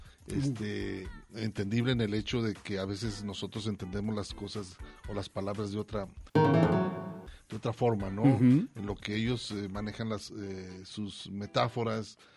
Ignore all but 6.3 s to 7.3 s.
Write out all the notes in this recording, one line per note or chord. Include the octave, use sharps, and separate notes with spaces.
D#3
C#3
E3
F2
F#3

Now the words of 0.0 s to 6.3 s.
Este, entendible en el hecho de que a veces nosotros entendemos las cosas o las palabras de otra